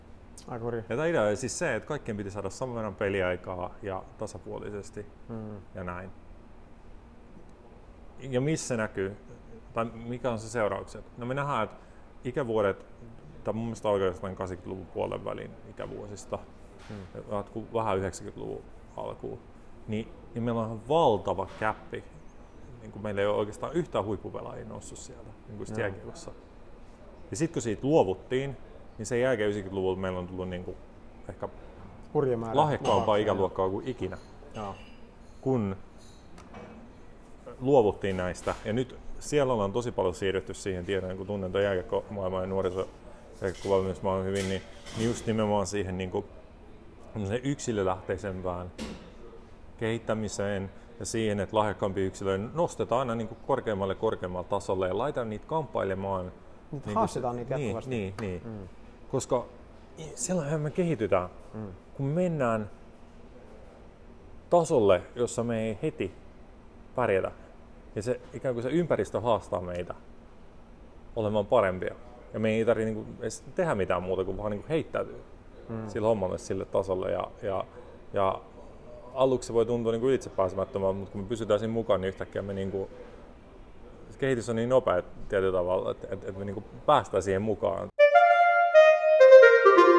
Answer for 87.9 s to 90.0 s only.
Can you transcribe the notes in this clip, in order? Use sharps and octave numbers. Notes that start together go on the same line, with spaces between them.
D5
F5
F5
D#5
C5
C5
A#4
G4
F4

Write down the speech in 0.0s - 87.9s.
Aika hurja. Ja tämä idea on siis se, että kaikkien piti saada saman verran peliaikaa ja tasapuolisesti Mm. ja näin. Ja missä näkyy, tai mikä on se seuraukset? No me nähdään, että ikävuodet, tai mun mielestä oikeastaan 80-luvun puolen välin ikävuosista, Mm. jatkuu vähän 90-luvun alkuun, niin, niin meillä on ihan valtava käppi. Niin kuin meillä ei ole oikeastaan yhtään huippupelaajia noussut sieltä niin kuin jääkiekossa. Ja sitten kun siitä luovuttiin, niin sen jälkeen 90-luvulla meillä on tullut niin kuin ehkä lahjakkaampaa ikäluokkaa kuin ikinä, Joo. kun luovuttiin näistä. Ja nyt siellä ollaan tosi paljon siirrytty siihen, tiedän kun tunnen tuon jääkiekkomaailman ja nuoriso jääkiekkovalmennusmaailman hyvin, niin, niin just nimenomaan siihen niin kuin, yksilölähteisempään kehittämiseen ja siihen, että lahjakkaampi yksilö nostetaan aina niin kuin korkeammalle korkeammalle tasolle ja laitetaan niitä kamppailemaan. Niin haastetaan se- niitä jatkuvasti. Niin, niin, niin. Mm. Koska silloinhan me kehitytään, Mm. kun mennään tasolle, jossa me ei heti pärjätä. Ja se ikään kuin se ympäristö haastaa meitä olemaan parempia. Ja me ei tarvitse niinku edes tehdä mitään muuta kuin vaan niinku heittäytyä Mm. sillä hommalle sille tasolle. Ja, ja, ja aluksi se voi tuntua niinku itsepääsemättömältä, mutta kun me pysytään siinä mukaan, niin yhtäkkiä me niinku, se kehitys on niin nopea tietyllä tavalla, että, että, että me niinku päästään siihen mukaan.